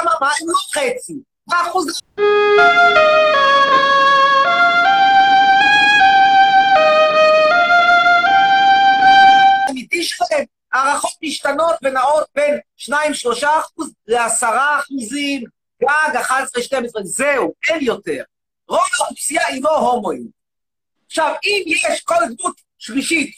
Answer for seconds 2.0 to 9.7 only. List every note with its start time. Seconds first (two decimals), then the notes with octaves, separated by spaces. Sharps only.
2.20 G#4
2.58 F5
2.96 D#5
3.34 C#5
3.71 C#5
4.48 F5
4.85 G5
5.61 G#5
6.00 G5
6.76 D#5
7.13 D#5
7.51 F5
8.27 G5
9.03 G5